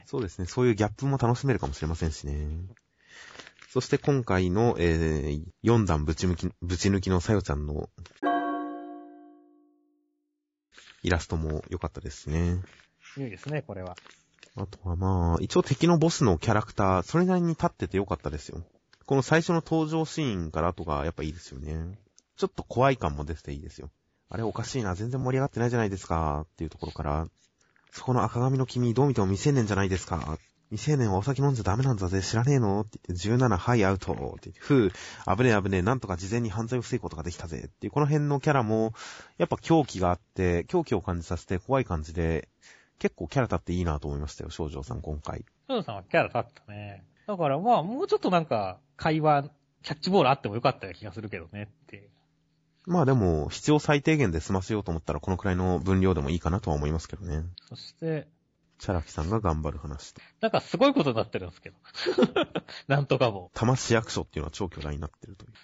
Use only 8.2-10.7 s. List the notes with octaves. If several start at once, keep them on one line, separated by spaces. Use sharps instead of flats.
D4 F4 B4 C#5 F5 C#6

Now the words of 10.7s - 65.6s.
イラストも良かったですね。いいですね、これは。あとはまあ、一応敵のボスのキャラクター、それなりに立ってて良かったですよ。この最初の登場シーンからとかやっぱいいですよね。ちょっと怖い感も出てていいですよ。あれおかしいな、全然盛り上がってないじゃないですか、っていうところから、そこの赤髪の君どう見ても未成年じゃないですか。未成年はお酒飲んじゃダメなんだぜ、知らねえの？って言って、17、はい、アウトって言って、ふう、危ねえ危ねえ、なんとか事前に犯罪を防ぐことができたぜっていう、この辺のキャラも、やっぱ狂気があって、狂気を感じさせて怖い感じで、結構キャラ立っていいなと思いましたよ、少女さん今回。少女さんはキャラ立ったね。だからまあ、もうちょっとなんか、会話、キャッチボールあってもよかったような気がするけどねって。まあでも、必要最低限で済ませようと思ったら、このくらいの分量でもいいかなとは思いますけどね。そして、チャラキさんが頑張る話と。なんかすごいことになってるんですけど。なんとかも。多摩市役所っていうのは超巨大になってるという。